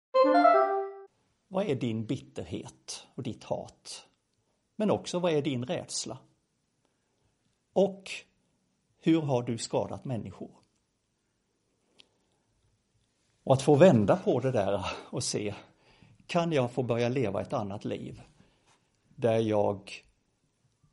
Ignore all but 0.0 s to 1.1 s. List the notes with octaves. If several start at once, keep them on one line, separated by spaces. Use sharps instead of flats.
C5
D4
F5
E5
G4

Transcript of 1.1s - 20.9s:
vad är din bitterhet och ditt hat? Men också vad är din rädsla? Och hur har du skadat människor? Och att få vända på det där och se, kan jag få börja leva ett annat liv? Där jag